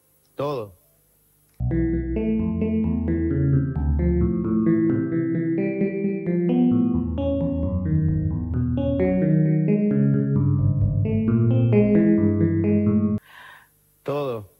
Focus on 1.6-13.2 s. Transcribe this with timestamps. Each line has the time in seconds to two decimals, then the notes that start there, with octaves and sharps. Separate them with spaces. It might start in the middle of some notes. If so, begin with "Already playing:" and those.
Already playing: B1
1.71 E3
1.93 E3
2.16 A3
2.40 F2
2.61 A3
2.84 E2
3.08 E3
3.31 C#3
3.53 C3
3.76 D2
3.99 F3
4.21 A2
4.44 A2
4.66 E3
4.90 C3
5.12 E3
5.35 E3
5.58 G3
5.81 G3
6.04 G3
6.26 F3
6.49 B3
6.71 A2
6.94 E2
7.18 C#4
7.41 E2
7.63 F#2
7.85 D#3
8.08 G#1
8.31 E2
8.54 B2
8.77 C#4
9.00 F#3
9.22 D#3
9.46 F#3
9.68 G#3
9.91 C#3
10.14 C#3
10.36 G2
10.59 G#1
10.81 G#1
11.05 A3
11.28 A#2
11.51 C4
11.73 G#3
11.95 E3
12.18 G2
12.41 E3
12.64 G#3
12.86 A2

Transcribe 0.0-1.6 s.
Todo.